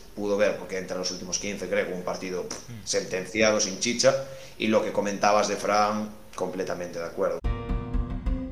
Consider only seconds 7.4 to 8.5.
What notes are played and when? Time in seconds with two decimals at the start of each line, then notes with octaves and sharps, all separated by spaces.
7.44 A#2 A#3 B3
7.69 B3
7.93 B3
8.10 B3
8.26 C4